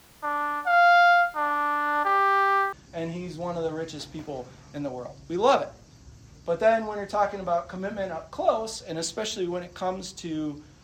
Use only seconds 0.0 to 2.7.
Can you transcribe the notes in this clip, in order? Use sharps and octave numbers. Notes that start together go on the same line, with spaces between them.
D4
F5
D4
G4